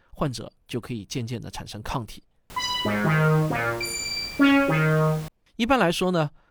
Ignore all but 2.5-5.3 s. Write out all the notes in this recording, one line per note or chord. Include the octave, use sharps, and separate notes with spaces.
B5
G#2
D#3
A#2
D7
C#4
D#3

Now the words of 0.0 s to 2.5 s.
患者就可以渐渐地产生抗体。